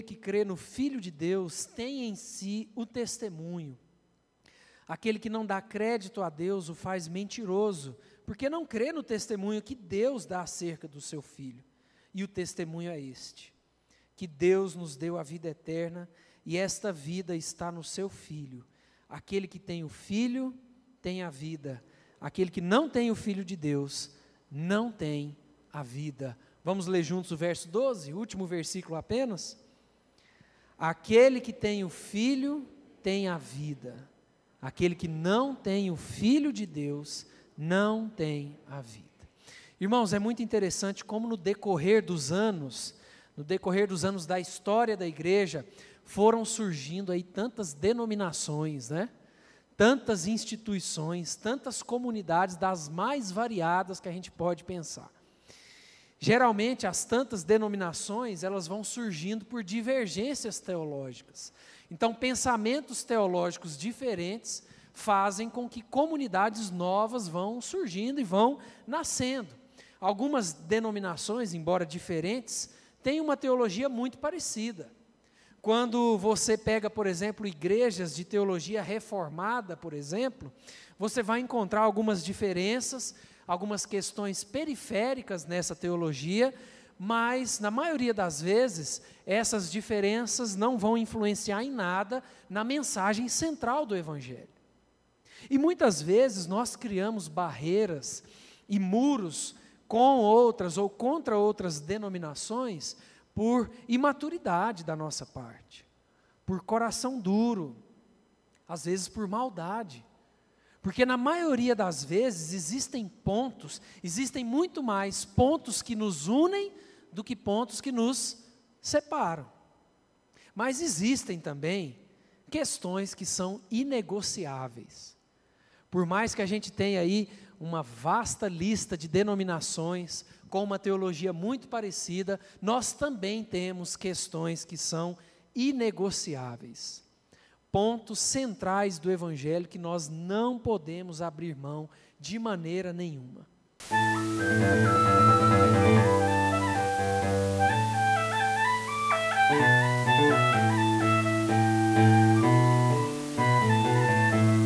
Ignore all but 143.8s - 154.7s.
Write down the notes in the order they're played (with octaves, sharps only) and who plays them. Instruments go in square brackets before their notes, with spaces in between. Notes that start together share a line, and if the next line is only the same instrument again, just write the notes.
[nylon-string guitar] A2 [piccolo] A5
[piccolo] E6
[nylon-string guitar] G2 [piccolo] G6
[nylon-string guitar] A2
[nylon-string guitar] G2 [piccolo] G6
[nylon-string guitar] A2
[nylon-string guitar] G2 [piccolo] E6
[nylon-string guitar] A2
G2
A2
G2
A2
G2
A2
G2
[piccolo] D6
[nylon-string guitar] A2
[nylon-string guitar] G2 [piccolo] A5
[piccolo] B5
G5
A5
E5
B5
A5
[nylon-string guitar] G2 [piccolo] G5
[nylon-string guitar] G2
G2
[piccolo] G5
[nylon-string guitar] A2 [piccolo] A5
[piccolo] G5
E5
A5
G5
A5
B5
D6
E5
A5
G5
[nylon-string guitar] D3 [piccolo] B5
[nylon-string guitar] B2 [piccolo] A5
[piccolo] B5
[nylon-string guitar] B2 [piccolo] A5
[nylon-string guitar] D3
[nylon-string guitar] B2 [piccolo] E5
[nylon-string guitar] A2 [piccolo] G5
[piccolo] B5
A5
[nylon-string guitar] A2 [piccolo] E5
[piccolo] E5
[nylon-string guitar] A2 [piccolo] G5
[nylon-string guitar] A2
[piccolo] D6
[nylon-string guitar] B2 [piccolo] B5
[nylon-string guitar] D3
[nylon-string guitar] B2 [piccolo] B5
[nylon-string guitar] A2
[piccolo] A5
[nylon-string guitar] B2
[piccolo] B5
A5
[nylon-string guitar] A2
[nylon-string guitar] A2 [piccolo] E5
[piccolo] E5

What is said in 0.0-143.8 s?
que crê no Filho de Deus tem em si o testemunho. Aquele que não dá crédito a Deus o faz mentiroso, porque não crê no testemunho que Deus dá acerca do seu filho. E o testemunho é este: que Deus nos deu a vida eterna e esta vida está no seu filho. Aquele que tem o filho tem a vida. Aquele que não tem o filho de Deus não tem a vida. Vamos ler juntos o verso 12, último versículo apenas. Aquele que tem o filho tem a vida. Aquele que não tem o filho de Deus não tem a vida. Irmãos, é muito interessante como no decorrer dos anos, no decorrer dos anos da história da igreja, foram surgindo aí tantas denominações, né? Tantas instituições, tantas comunidades das mais variadas que a gente pode pensar. Geralmente as tantas denominações, elas vão surgindo por divergências teológicas. Então, pensamentos teológicos diferentes fazem com que comunidades novas vão surgindo e vão nascendo. Algumas denominações, embora diferentes, têm uma teologia muito parecida. Quando você pega, por exemplo, igrejas de teologia reformada, por exemplo, você vai encontrar algumas diferenças, algumas questões periféricas nessa teologia, mas na maioria das vezes essas diferenças não vão influenciar em nada na mensagem central do Evangelho. E muitas vezes nós criamos barreiras e muros com outras ou contra outras denominações por imaturidade da nossa parte, por coração duro, às vezes por maldade. Porque na maioria das vezes existem pontos, existem muito mais pontos que nos unem do que pontos que nos separam. Mas existem também questões que são inegociáveis. Por mais que a gente tenha aí uma vasta lista de denominações com uma teologia muito parecida, nós também temos questões que são inegociáveis. Pontos centrais do Evangelho que nós não podemos abrir mão de maneira nenhuma.